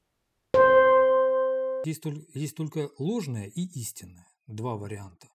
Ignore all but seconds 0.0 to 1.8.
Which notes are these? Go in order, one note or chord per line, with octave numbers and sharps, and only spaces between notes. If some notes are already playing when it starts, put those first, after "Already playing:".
C5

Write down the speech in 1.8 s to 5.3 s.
Есть только, есть только ложное и истинное. Два варианта.